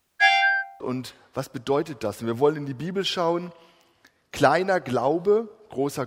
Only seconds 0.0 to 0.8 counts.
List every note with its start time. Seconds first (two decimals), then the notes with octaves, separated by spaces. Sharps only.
0.20 F5 G5 G#6
0.41 G6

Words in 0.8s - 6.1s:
und was bedeutet das? Und wir wollen in die Bibel schauen. Kleiner Glaube, großer